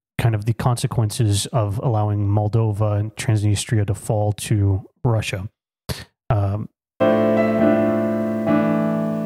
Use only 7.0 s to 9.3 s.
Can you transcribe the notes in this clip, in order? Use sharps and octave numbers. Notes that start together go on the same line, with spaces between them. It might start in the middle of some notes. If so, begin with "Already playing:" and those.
Already playing: A2 F3 A3 D4 C5
E5
A2 F3 A3 D4
E3 A3 D4